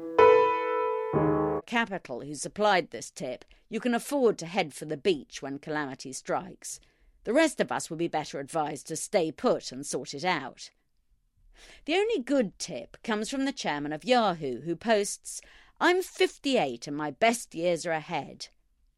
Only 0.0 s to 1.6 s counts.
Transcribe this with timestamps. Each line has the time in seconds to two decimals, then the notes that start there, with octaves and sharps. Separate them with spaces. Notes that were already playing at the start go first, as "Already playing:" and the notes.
Already playing: E3
0.18 A4 B4
1.13 D#2 D#3 G#3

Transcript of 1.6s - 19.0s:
Capital who supplied this tip, you can afford to head for the beach when calamity strikes. The rest of us would be better advised to stay put and sort it out. The only good tip comes from the chairman of Yahoo, who posts, I'm 58 and my best years are ahead.